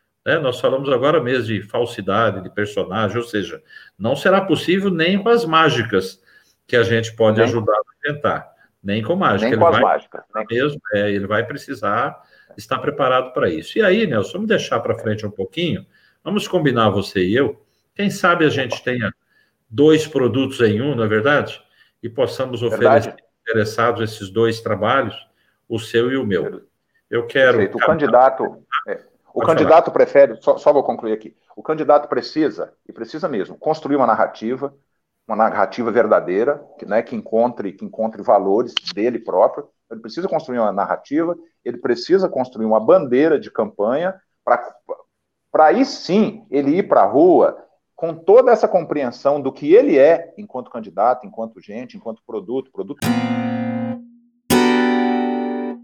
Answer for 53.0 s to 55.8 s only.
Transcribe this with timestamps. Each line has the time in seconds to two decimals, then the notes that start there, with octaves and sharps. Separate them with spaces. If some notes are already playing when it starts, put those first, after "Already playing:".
53.02 A#2 B3 C4
54.50 B3 D4 F#4 G4 A4 A#4